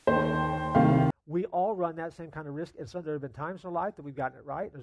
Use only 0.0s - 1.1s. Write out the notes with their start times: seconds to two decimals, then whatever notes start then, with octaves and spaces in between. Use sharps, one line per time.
0.07 D#2 D#3 C5
0.75 C2 C3 D#3 F5